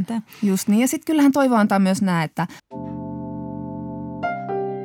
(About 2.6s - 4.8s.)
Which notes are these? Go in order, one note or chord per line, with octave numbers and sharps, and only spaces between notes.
E2 C3 F3 A3 D4
C3 G3 C4 F5
G4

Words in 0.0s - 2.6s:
suhteen. Just niin. Ja sitten kyllähän toivo antaa myös näe, että